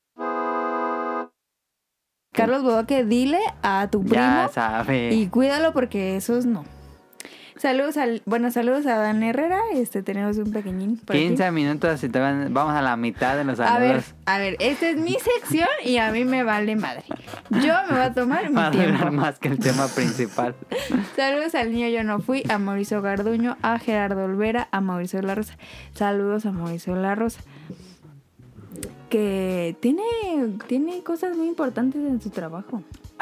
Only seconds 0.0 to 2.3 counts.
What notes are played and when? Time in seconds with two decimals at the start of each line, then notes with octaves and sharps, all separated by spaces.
0.19 B3 E4 G#4 C5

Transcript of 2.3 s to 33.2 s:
Carlos Bodoque, dile a tu primo Ya sabe. y cuídalo porque esos no. Saludos al, bueno, saludos a Dan Herrera, este, tenemos un pequeñín por aquí. 15 minutos y te van- vamos a la mitad de los A ver, saludos. a ver, esta es mi sección y a mí me vale madre. Yo me voy a tomar mi Va a tiempo. más que el tema principal. Saludos al niño Yo No Fui, a Mauricio Garduño, a Gerardo Olvera, a Mauricio La Rosa. Saludos a Mauricio La Rosa. Que tiene, tiene cosas muy importantes en su trabajo.